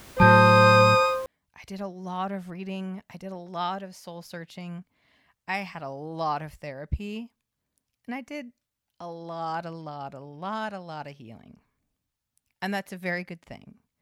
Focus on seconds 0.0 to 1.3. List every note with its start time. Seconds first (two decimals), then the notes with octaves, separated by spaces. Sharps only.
0.20 A2 F#3 C5 A5 D#6 G6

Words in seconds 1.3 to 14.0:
I did a lot of reading, I did a lot of soul searching, I had a lot of therapy, and I did a lot, a lot, a lot, a lot of healing. And that's a very good thing.